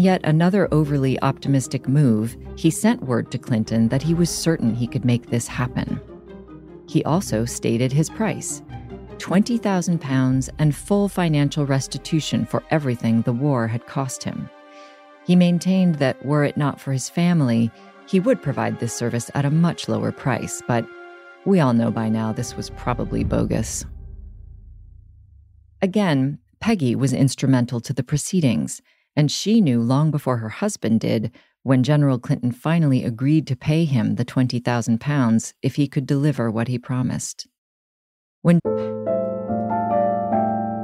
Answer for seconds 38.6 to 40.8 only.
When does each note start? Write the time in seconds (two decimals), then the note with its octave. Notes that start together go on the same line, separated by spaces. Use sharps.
38.65 A2 A4 C5
39.06 G3 C5 E5
39.48 A2 D5 F5
39.70 F5 A5
39.90 G3 D5 F5
40.31 A2 E5 G5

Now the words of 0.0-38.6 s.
yet another overly optimistic move, he sent word to Clinton that he was certain he could make this happen. He also stated his price £20,000 and full financial restitution for everything the war had cost him. He maintained that were it not for his family, he would provide this service at a much lower price, but we all know by now this was probably bogus. Again, Peggy was instrumental to the proceedings, and she knew long before her husband did when General Clinton finally agreed to pay him the 20,000 pounds if he could deliver what he promised. When